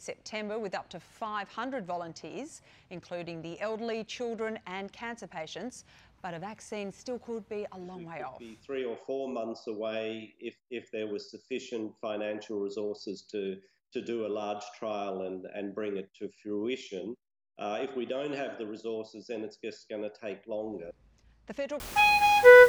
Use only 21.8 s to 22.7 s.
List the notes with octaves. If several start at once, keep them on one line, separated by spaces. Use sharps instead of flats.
G#5
G#5
B4